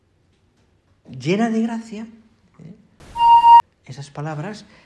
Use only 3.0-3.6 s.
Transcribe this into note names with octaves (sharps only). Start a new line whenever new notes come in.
A#5